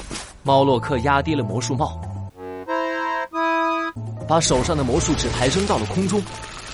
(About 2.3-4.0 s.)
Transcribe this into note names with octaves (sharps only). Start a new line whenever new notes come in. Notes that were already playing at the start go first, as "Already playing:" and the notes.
F#2
E4 C5 A#5
E4 D#6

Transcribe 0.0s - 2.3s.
猫洛克压低了魔术帽，